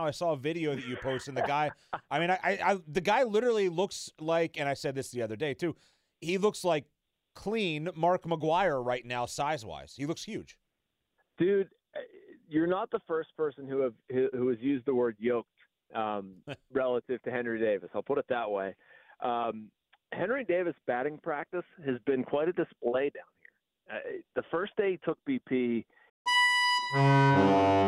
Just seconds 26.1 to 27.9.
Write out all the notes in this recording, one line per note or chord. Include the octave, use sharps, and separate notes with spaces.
B5
C#3
G2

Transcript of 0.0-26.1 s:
I saw a video that you posted. And the guy, I mean, I, I, the guy literally looks like, and I said this the other day too. He looks like clean Mark McGwire right now, size wise. He looks huge. Dude, you're not the first person who have who has used the word yoked um, relative to Henry Davis. I'll put it that way. Um, Henry Davis batting practice has been quite a display down. Uh, the first day he took BP,